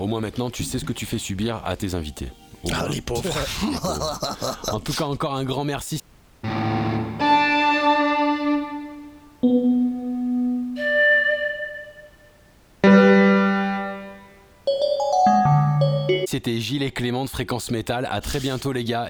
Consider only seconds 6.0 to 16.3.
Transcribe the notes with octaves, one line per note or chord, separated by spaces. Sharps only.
D#2 A2
D4 A5
B3
D5
G3 B4
C#5
D5
G#5
F#5
G#3
D3
C#5
F#4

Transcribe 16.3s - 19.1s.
C'était Gilles et Clément de Fréquence Métal. À très bientôt, les gars.